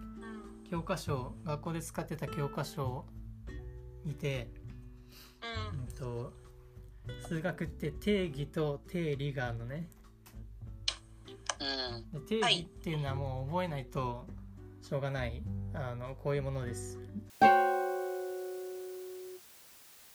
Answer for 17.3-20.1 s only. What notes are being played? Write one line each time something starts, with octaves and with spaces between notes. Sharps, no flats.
F#4 C5 C#5 G5